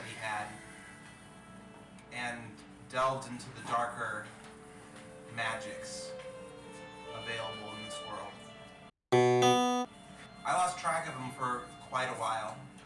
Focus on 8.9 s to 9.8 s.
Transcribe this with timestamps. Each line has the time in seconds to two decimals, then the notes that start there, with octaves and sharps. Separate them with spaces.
9.13 B2
9.42 B3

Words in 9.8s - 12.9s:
I lost track of him for quite a while,